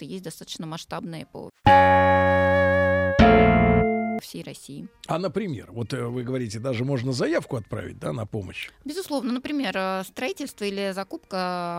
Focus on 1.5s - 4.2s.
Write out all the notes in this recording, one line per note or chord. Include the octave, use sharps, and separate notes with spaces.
F#2 C#5 G#5
A#1 E2 A3 F5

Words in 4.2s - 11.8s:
всей России. А, например, вот э, вы говорите, даже можно заявку отправить да, на помощь. Безусловно, например, э, строительство или закупка